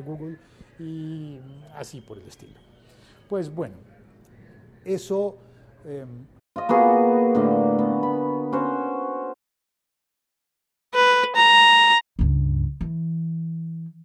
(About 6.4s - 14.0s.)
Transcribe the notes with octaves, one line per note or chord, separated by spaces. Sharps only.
F4 D#5
A#3 B3 F#4 G#4
A2 D3 A#3
B3
B5
C#4 F#4 C5
B4
A#5
C#2 G2
E3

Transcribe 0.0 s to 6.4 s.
Google y así por el estilo. Pues bueno, eso... Em,